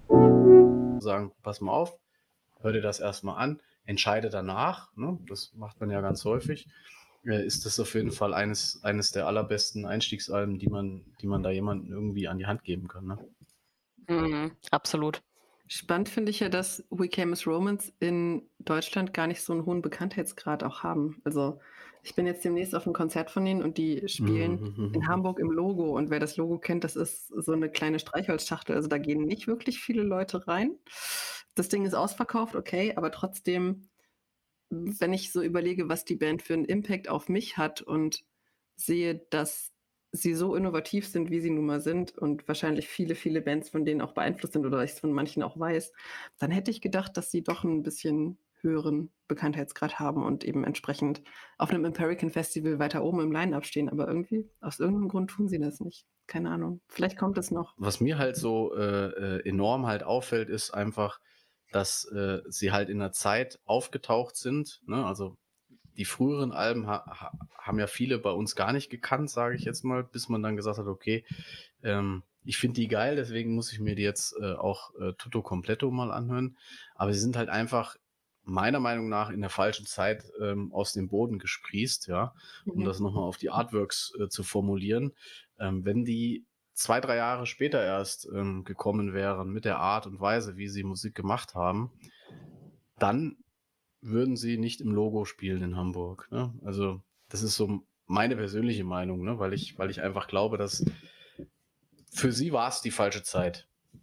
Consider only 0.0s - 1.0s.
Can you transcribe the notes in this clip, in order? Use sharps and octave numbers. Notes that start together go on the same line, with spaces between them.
B2 F#3 C#4 E4 A4
F#4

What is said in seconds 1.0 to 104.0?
sagen, pass mal auf, hör dir das erstmal an, entscheide danach, ne? das macht man ja ganz häufig, äh, ist das auf jeden Fall eines, eines der allerbesten Einstiegsalben, die man, die man da jemandem irgendwie an die Hand geben kann. Ne? Mhm, absolut. Spannend finde ich ja, dass We Came as Romans in Deutschland gar nicht so einen hohen Bekanntheitsgrad auch haben. Also ich bin jetzt demnächst auf einem Konzert von ihnen und die spielen mhm. in Hamburg im Logo. Und wer das Logo kennt, das ist so eine kleine Streichholzschachtel. Also da gehen nicht wirklich viele Leute rein. Das Ding ist ausverkauft, okay, aber trotzdem, wenn ich so überlege, was die Band für einen Impact auf mich hat und sehe, dass sie so innovativ sind, wie sie nun mal sind und wahrscheinlich viele, viele Bands von denen auch beeinflusst sind oder ich es von manchen auch weiß, dann hätte ich gedacht, dass sie doch ein bisschen höheren Bekanntheitsgrad haben und eben entsprechend auf einem American Festival weiter oben im Line-Up stehen. Aber irgendwie, aus irgendeinem Grund tun sie das nicht. Keine Ahnung. Vielleicht kommt es noch. Was mir halt so äh, äh enorm halt auffällt, ist einfach, dass äh, sie halt in einer Zeit aufgetaucht sind. Ne? Also die früheren Alben ha haben ja viele bei uns gar nicht gekannt, sage ich jetzt mal, bis man dann gesagt hat, okay, ähm, ich finde die geil, deswegen muss ich mir die jetzt äh, auch äh, Tutto Completo mal anhören. Aber sie sind halt einfach meiner Meinung nach in der falschen Zeit ähm, aus dem Boden gesprießt, ja, um mhm. das nochmal auf die Artworks äh, zu formulieren. Ähm, wenn die zwei, drei Jahre später erst ähm, gekommen wären mit der Art und Weise, wie sie Musik gemacht haben, dann würden sie nicht im Logo spielen in Hamburg. Ne? Also das ist so meine persönliche Meinung, ne? weil, ich, weil ich einfach glaube, dass für sie war es die falsche Zeit.